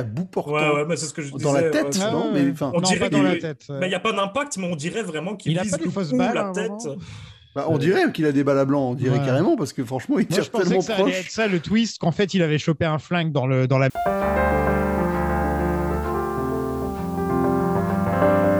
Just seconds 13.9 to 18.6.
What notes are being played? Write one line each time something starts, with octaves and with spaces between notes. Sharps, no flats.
F5
G3 D5
D2 D5
D2 C5
D3 C5
G3
D2
F3
D2
D2
D3
F3
D2
A3 A4
D2 F4
G4
D2
C3
A3
D2
G3
F2
F2 G4
C3 F4
G3
F2
G2
G3
G2
C4
G3 D4
D4